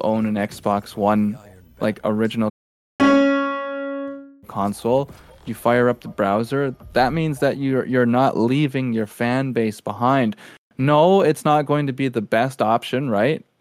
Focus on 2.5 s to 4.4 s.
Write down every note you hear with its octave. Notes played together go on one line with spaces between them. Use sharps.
C#4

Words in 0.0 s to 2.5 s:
own an Xbox One like original